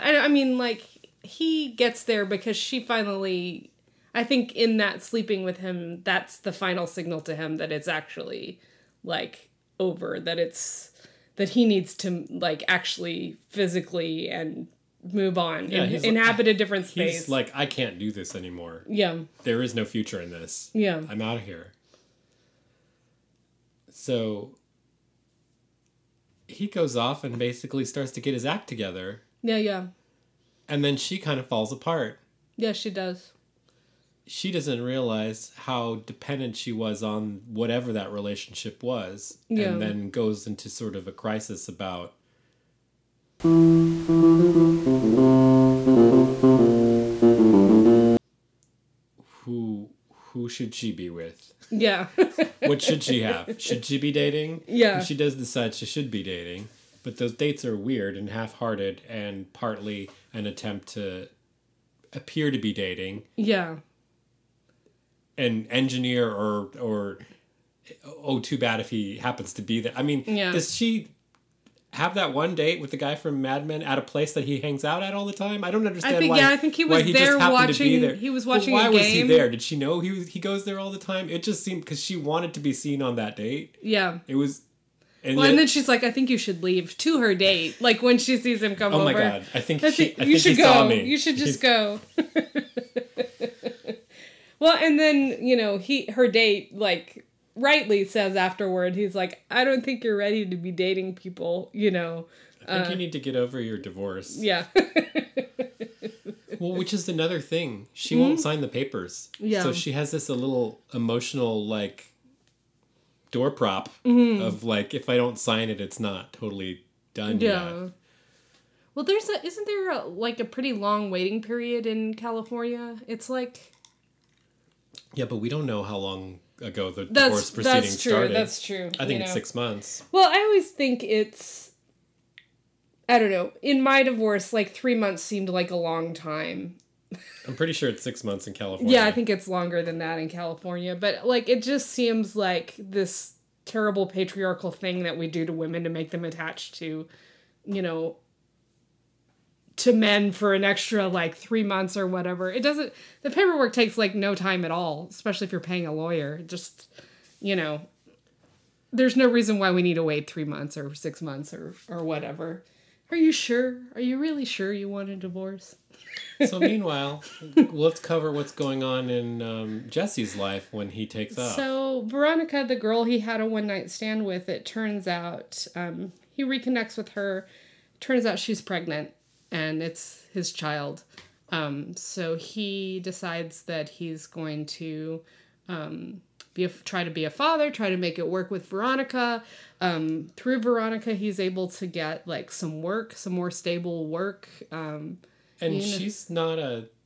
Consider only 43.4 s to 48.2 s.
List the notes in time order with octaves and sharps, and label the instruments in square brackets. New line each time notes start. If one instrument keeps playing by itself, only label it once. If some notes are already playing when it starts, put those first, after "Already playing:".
[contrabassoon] E3
E3
E3
F3
E3
C3
A2
A#2
C3
C3
A#2
C3
C3
A#2
A#2
A2
G2
A2
A#2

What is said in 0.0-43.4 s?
I, I mean, like he gets there because she finally. I think in that sleeping with him, that's the final signal to him that it's actually like over. That it's that he needs to like actually physically and move on Yeah, and inhabit a different space. He's like, I can't do this anymore. yeah, There is no future in this. yeah, I'm out of here. So he goes off and basically starts to get his act together, yeah, yeah, and then she kind of falls apart. yeah. She does. she doesn't realize how dependent she was on whatever that relationship was Yeah. and then goes into sort of a crisis about